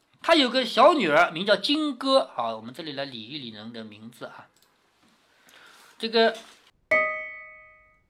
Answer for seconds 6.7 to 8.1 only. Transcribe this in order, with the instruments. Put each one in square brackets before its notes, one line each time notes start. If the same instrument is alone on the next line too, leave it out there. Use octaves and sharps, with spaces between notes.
[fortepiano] D#5 [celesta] B6 C#7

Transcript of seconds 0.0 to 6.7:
他有个小女儿名叫金哥。好，我们这里来理一理人的名字啊。这个